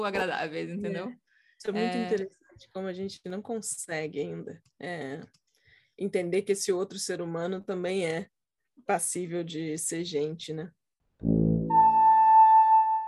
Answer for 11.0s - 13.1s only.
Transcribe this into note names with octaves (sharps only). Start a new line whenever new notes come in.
A1
A5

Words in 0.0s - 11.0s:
agradáveis, entendeu? É. Isso é muito é... interessante, como a gente não consegue ainda é, entender que esse outro ser humano também é passível de ser gente, né?